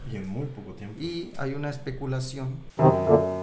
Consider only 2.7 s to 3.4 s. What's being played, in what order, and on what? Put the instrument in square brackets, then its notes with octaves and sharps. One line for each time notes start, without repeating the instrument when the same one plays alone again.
[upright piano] F#2 [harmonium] C3 D#3
[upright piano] F#2 [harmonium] A#2 D3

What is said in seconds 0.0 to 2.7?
Y en muy poco tiempo. Y hay una especulación